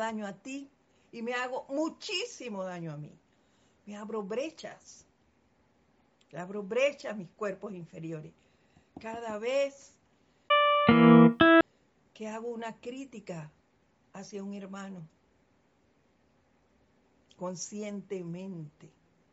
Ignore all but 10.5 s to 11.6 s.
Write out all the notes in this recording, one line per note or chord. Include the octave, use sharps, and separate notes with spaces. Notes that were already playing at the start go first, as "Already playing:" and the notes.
Already playing: D5
E3 A#3
E4